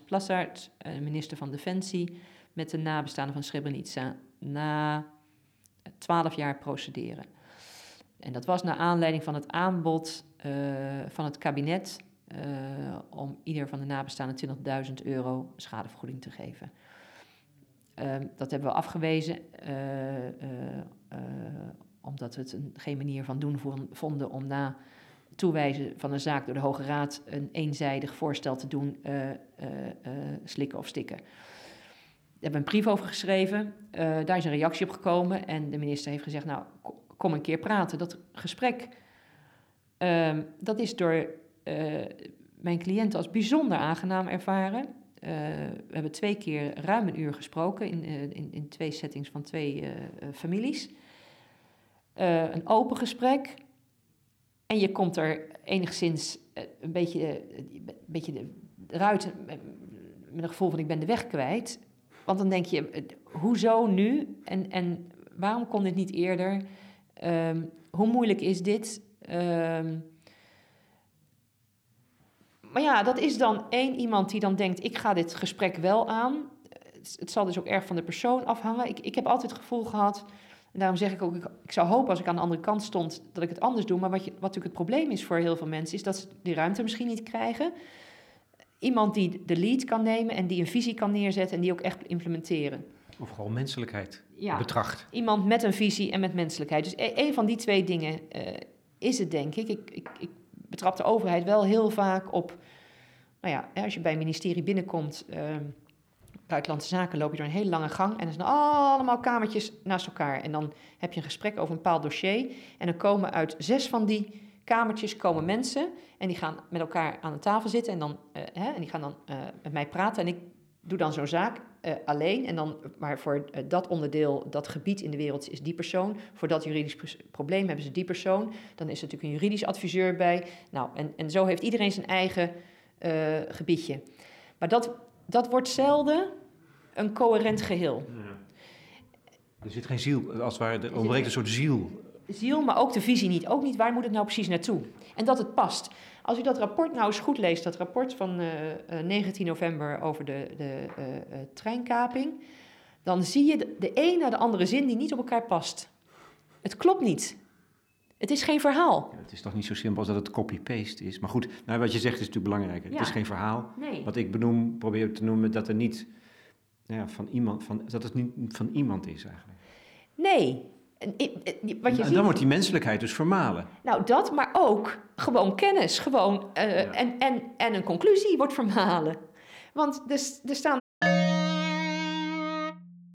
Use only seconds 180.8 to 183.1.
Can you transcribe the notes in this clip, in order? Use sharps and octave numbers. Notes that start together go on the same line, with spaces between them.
F3 D#4 C#5